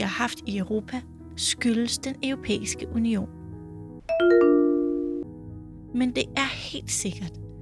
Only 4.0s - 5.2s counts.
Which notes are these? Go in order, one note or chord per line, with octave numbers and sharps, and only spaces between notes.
E5
F4
A#4
D4